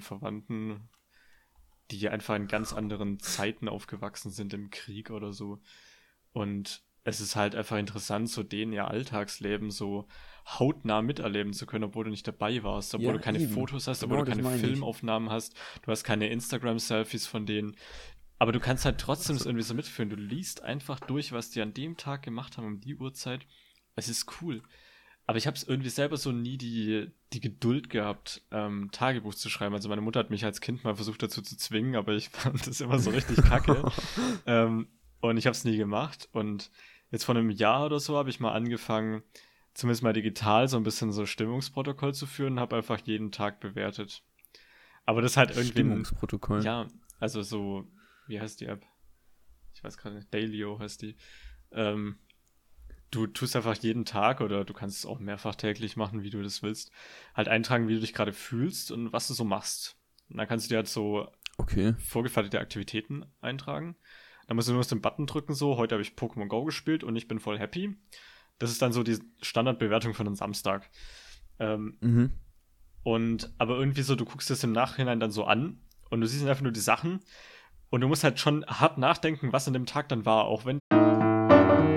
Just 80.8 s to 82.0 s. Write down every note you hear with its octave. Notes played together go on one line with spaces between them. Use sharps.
A2 D#4
A2
F#2 D4
D4
D#3